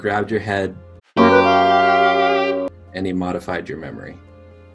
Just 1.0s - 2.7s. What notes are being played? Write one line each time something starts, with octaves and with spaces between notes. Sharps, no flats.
F#2 A#3 G4 C#5
B4
F5